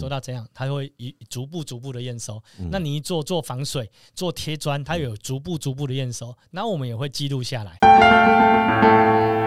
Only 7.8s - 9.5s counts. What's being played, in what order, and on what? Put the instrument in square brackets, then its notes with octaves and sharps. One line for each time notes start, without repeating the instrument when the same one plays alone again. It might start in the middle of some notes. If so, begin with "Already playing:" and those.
[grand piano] A3 G5
A3 F5
A3
A3
A3
A3
A2
A3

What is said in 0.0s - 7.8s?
做到这样，它会一逐步逐步的验收。那你一做做防水、做贴砖，它有逐步逐步的验收，那我们也会记录下来。